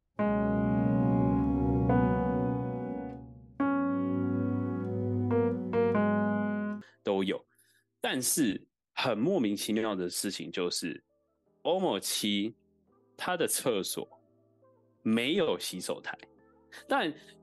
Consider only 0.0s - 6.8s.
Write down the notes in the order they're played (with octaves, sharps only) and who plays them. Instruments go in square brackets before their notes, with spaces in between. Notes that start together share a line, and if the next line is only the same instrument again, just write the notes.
[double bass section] C#2 B2 F#3 A#3 C#4 [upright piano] G#3
[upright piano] B3
[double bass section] G#2 F#3 B3 [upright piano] C#4
[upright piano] A#3
A#3
G#3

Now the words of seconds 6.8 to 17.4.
都有。但是很莫名其妙的事情就是，欧抹七它的厕所没有洗手台，但